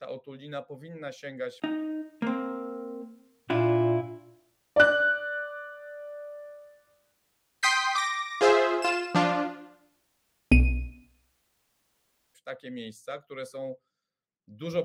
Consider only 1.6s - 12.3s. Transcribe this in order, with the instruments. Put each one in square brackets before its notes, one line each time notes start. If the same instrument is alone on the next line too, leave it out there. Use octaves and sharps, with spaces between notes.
[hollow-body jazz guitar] D#4
A#3 C4
[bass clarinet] A#2 [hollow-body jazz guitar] D4 E4 F4
[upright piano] D5 F#6
[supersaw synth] G5 C6 D#6 G6 B6 C7
D6 A#6
F4 G#4 C5 E5
F4 E7
F3 D4 F4
[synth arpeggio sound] B1 D#7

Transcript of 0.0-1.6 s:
ta otulina powinna sięgać